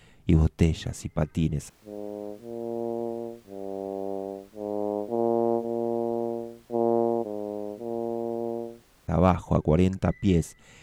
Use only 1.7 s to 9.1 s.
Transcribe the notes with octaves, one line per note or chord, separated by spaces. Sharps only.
G#2
A#2
G2
G#2
A#2
A#2
A#2
G#2
A#2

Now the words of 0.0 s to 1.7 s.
y botellas y patines.